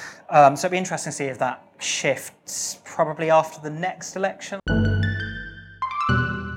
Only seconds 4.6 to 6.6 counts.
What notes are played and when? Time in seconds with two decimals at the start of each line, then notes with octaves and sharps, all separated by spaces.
4.67 G1 G2 E3 A3 F#6
4.85 F#6
5.03 A6
5.20 G6
5.82 C6
5.91 D6
6.01 E6
6.09 E2 B2 G3 F#6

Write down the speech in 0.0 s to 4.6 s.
Um, so it'd be interesting to see if that shifts probably after the next election,